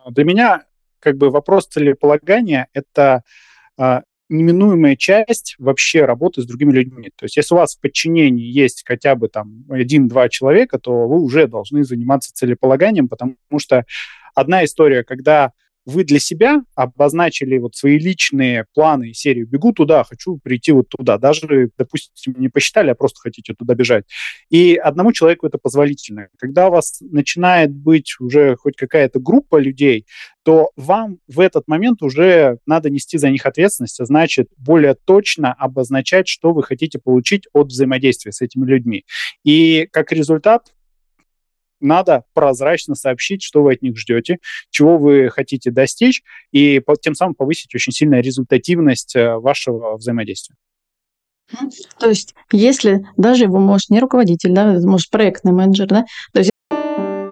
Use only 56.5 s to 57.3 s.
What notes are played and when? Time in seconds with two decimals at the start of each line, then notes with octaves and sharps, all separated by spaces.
56.71 D4 D#4
56.98 G3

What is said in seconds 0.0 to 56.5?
Для меня как бы вопрос целеполагания– это а, неминуемая часть вообще работы с другими людьми. То есть если у вас в подчинении есть хотя бы там один-два человека, то вы уже должны заниматься целеполаганием, потому что одна история, когда вы для себя обозначили вот свои личные планы и серию «бегу туда, хочу прийти вот туда», даже, допустим, не посчитали, а просто хотите туда бежать. И одному человеку это позволительно. Когда у вас начинает быть уже хоть какая-то группа людей, то вам в этот момент уже надо нести за них ответственность, а значит, более точно обозначать, что вы хотите получить от взаимодействия с этими людьми. И как результат надо прозрачно сообщить, что вы от них ждете, чего вы хотите достичь, и тем самым повысить очень сильно результативность э, вашего взаимодействия. То есть, если даже вы, может, не руководитель, да, может, проектный менеджер, да, то есть,